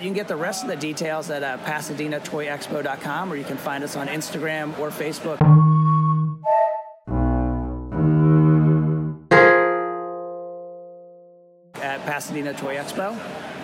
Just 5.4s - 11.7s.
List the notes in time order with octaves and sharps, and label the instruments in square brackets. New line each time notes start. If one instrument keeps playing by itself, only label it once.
[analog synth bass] D#3 [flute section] C#6
[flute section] D#5 E5 A5
[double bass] B1
D#2
[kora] F3 G#4 A#4